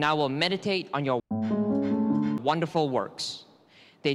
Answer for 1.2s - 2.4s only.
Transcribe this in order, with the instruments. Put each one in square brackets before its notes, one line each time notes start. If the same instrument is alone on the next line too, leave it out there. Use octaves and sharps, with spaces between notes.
[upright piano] A2
G#3
C#4
A3
D3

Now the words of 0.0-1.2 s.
I will meditate on your